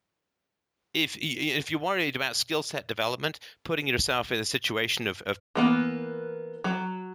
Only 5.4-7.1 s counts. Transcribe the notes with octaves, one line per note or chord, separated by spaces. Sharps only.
E3 A#3 B3
F#3